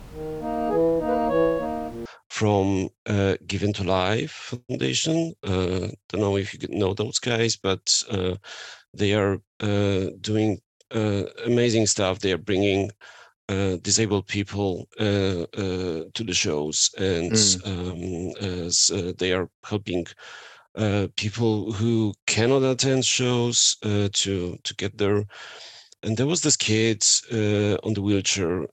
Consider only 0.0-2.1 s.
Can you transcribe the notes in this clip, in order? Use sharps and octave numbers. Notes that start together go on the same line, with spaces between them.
D#3
A#3 D#4
E3 G#4
A#3 D#4
B4
E3 C#5
A#3 D#4
A#2